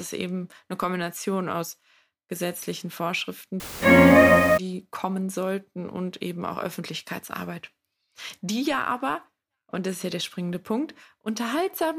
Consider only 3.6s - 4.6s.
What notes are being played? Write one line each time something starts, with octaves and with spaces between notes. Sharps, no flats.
F2 F3 A#3 C#4 C#5
D#5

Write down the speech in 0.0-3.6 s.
ist eben eine Kombination aus gesetzlichen Vorschriften,